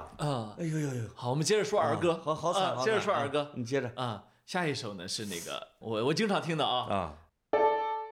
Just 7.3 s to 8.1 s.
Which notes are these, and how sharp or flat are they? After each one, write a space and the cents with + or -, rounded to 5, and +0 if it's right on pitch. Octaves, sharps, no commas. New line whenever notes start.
A4 +0 D5 +0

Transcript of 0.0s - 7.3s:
啊，哎呦呦呦，好，我们接着说儿歌，好好惨，啊接着说儿歌你接着啊。下一首呢是那个我我经常听的啊，啊。